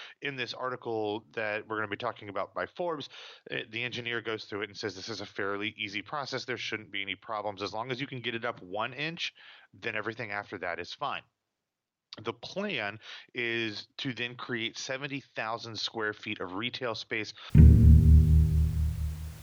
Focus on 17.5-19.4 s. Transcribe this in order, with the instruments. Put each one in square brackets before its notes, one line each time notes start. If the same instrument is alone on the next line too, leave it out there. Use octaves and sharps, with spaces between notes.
[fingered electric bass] D1 D#2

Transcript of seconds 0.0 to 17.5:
In this article that we're going to be talking about by Forbes, uh, the engineer goes through it and says this is a fairly easy process. There shouldn't be any problems. As long as you can get it up one inch, then everything after that is fine. The plan is to then create 70,000 square feet of retail space